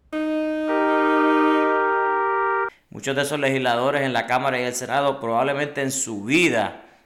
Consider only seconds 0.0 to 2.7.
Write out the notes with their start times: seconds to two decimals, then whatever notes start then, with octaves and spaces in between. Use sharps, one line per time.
0.13 D#4
0.68 G4 A#4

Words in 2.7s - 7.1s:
Muchos de esos legisladores en la Cámara y el Senado probablemente en su vida